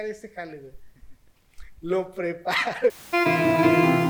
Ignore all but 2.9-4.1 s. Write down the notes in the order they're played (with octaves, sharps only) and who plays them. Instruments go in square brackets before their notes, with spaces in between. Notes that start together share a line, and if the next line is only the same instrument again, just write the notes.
[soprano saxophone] F4
[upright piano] E3 [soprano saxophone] E4
[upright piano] E3
[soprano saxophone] E4
[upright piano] E3 [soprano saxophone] F4
[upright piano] C3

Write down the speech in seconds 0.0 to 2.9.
este jale, güey. Lo preparo